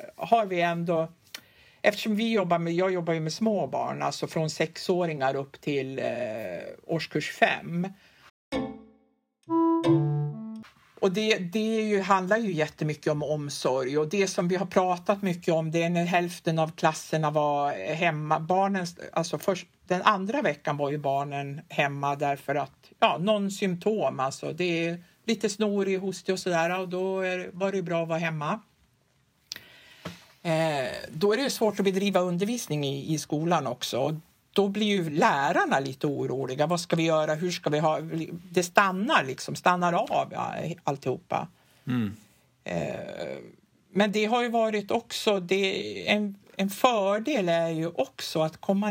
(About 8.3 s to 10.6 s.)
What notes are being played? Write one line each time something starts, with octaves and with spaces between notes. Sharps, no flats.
A3 C4 C#4
E4
D3 D4 E4 C5
A3